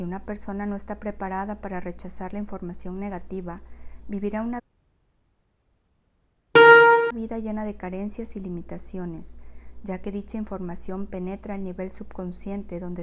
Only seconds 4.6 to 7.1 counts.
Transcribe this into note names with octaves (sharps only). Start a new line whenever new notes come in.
A#4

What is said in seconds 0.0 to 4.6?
una persona no está preparada para rechazar la información negativa, vivirá una